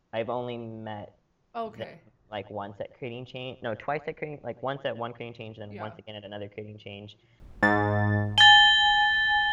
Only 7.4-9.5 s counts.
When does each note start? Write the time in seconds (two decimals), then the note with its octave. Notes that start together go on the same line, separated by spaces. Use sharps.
7.62 G#2 A6
8.38 G#5 A6 G7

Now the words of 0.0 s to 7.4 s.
I've only met okay. them, like once at creating change no twice at creating like once at one creating change then Yeah. once again at another creating change